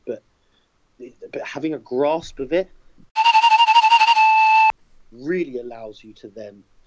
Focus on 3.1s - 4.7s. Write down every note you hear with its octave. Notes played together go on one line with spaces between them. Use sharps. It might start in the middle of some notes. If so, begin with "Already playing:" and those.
A5
A#5
A5
A#5
A5
A#5
A5
A#5
A5
A#5
A5
A#5
A5